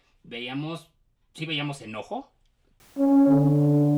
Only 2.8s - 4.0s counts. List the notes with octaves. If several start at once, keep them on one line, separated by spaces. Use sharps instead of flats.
C#4
D3